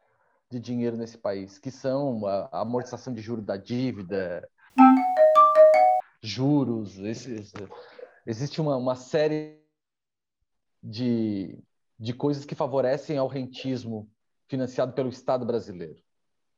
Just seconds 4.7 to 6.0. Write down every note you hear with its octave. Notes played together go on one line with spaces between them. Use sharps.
C4 A5
F#5
D#5
D6
D#5
F#5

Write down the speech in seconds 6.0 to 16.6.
juros, esses existe uma, uma série de, de coisas que favorecem ao rentismo financiado pelo Estado brasileiro.